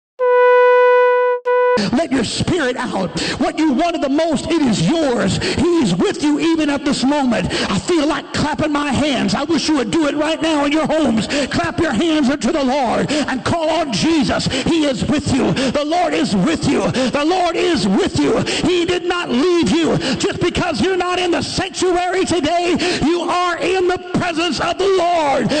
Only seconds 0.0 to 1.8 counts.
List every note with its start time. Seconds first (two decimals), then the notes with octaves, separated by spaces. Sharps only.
0.21 B4
1.47 B4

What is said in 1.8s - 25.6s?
Let your spirit spirit out. What you wanted the most, it is yours. He is with you even at this moment. I feel like clapping my hands. I wish you would do it right now in your homes. Clap your hands unto the Lord and call on Jesus. He is with you. The Lord is with you. The Lord is with you. He did not leave you just because you're not in the sanctuary today. You are in the presence of the Lord.